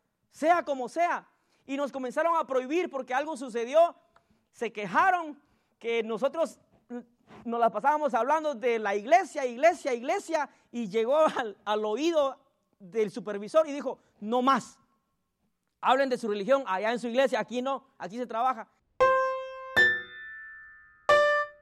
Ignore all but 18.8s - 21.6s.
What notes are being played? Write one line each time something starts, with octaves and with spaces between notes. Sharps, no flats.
C5
A6
D5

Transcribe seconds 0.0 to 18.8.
sea como sea. Y nos comenzaron a prohibir porque algo sucedió, se quejaron que nosotros nos la pasábamos hablando de la iglesia, iglesia, iglesia, y llegó al, al oído del supervisor y dijo, no más. Hablen de su religión allá en su iglesia, aquí no, aquí se trabaja.